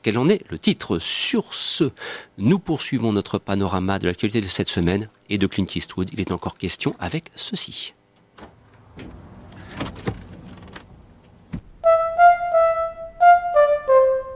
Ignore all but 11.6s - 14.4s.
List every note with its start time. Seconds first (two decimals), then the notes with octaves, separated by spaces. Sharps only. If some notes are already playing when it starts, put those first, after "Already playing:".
11.85 E5
12.18 F5
12.53 E5
13.21 F5
13.55 D5
13.88 C5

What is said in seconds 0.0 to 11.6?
Quel en est le titre? Sur ce, nous poursuivons notre panorama de l'actualité de cette semaine et de Clint Eastwood, il est encore question avec ceci.